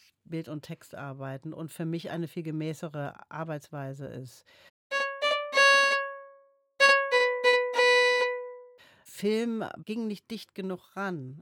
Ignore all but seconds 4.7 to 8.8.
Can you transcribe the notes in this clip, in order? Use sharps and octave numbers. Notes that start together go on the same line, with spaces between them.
C#5
D5
C#5
C#5
B4
B4
B4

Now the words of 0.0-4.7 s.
Bild und Text arbeiten und für mich eine viel gemäßere Arbeitsweise ist.